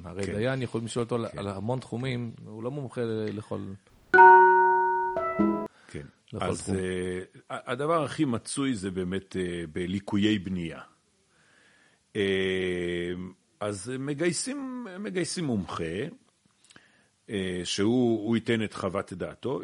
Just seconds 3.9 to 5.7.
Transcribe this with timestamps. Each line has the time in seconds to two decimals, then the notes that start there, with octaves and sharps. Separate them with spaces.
4.14 F#4 A#5 F#6
5.17 E5
5.39 G#3 E4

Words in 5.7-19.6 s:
כן. לכל אז תחום. uh, הדבר הכי מצוי זה באמת uh, בליקויי בנייה. Uh, אז מגייסים, מגייסים מומחה, uh, שהוא הוא ייתן את חוות דעתו.